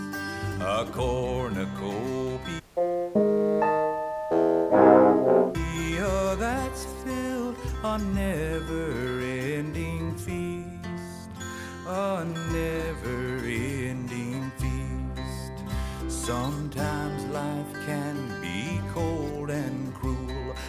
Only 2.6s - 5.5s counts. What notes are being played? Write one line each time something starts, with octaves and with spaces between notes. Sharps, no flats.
F3
D#3 G#3
D#5 A5
E2
C2 G#2 G#3
B1 C3